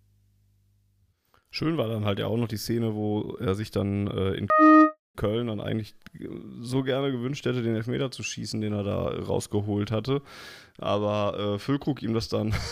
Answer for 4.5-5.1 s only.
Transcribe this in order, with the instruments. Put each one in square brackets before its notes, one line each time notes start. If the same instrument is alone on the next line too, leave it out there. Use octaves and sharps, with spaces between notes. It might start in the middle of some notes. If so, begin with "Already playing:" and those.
Already playing: [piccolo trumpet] D#5
[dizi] D#4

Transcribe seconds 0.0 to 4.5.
Schön war dann halt ja auch noch die Szene, wo er sich dann äh, in